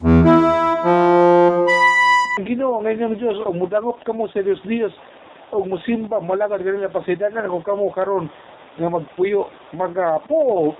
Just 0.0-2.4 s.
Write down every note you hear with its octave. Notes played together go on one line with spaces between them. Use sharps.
E2
E4
F3
B5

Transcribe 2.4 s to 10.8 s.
ang ginoo ng inyong Diyos o mudangop kamo sa Diyos Diyos o musimba malagad ganila pasidanan kung kamo karon nga magpuyo magapo